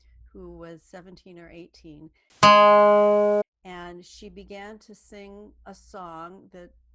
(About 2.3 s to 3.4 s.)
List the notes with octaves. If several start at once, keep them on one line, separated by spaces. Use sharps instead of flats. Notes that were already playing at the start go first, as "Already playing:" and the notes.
G#3